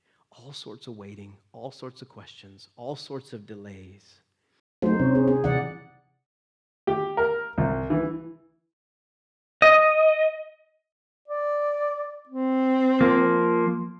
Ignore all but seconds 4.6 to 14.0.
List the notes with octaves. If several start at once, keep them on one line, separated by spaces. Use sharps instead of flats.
F#3 A3 D#4 C5
C3 C4 C#4
G#4
G#4
C3 E3 D5 F#5
G4
A#4
C2
E3
D#5
D5
C4
F3 A#3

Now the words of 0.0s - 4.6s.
All sorts of waiting, all sorts of questions, all sorts of delays.